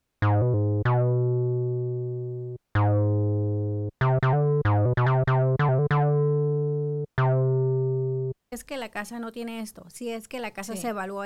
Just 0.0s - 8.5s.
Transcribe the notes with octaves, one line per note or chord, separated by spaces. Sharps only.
G#2
B2
G#2
B2
G#2
C3
C3
D3
G#2
B2
B2
C3
C3
D3
C3
D3
D3
C3